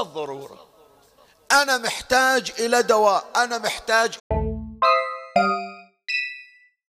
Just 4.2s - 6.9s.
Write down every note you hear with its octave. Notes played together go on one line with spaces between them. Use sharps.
A#1 D#2 A3
C5 E5 D#6 E6 B6 C7
G3 F5 D#6 D7 D#7
B6 D#7 E7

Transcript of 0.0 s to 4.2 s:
الضرورة. أنا محتاج إلى دواء أنا محتاج